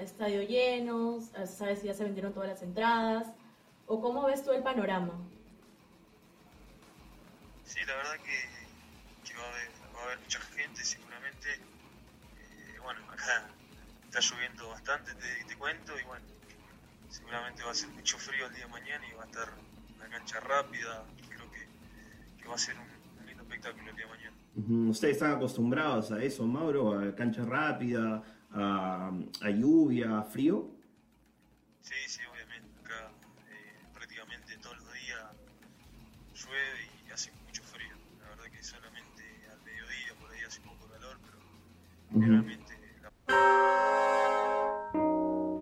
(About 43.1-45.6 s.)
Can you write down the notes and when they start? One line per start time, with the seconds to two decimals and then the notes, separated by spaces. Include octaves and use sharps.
43.29 C4 G4 C#5 A#5 E6 G6
43.78 G#3
44.94 F#2 D#4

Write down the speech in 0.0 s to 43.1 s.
¿Estadio lleno? ¿Sabes si ya se vendieron todas las entradas? ¿O cómo ves tú el panorama? Sí, la verdad que, va, a haber, mucha gente seguramente. Eh, bueno, acá está lloviendo bastante, te, cuento, y bueno, seguramente va a ser mucho frío el día de mañana y va a estar una cancha rápida. Creo que, que va a ser un espectáculo el día de mañana. ¿Ustedes están acostumbrados a eso, Mauro? ¿A cancha rápida, a, lluvia, a frío? Sí, sí, obviamente. Acá eh, prácticamente todos los días llueve y hace mucho frío. La verdad que solamente al mediodía por ahí hace un poco calor, pero realmente la